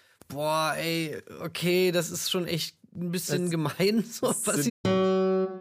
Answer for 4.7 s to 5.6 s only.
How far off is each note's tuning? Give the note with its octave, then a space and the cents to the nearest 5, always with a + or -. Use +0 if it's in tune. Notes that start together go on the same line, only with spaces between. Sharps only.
F#3 +35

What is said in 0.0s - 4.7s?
boah, ey, okay, das ist schon echt ein bisschen Das gemein, so, was sind sie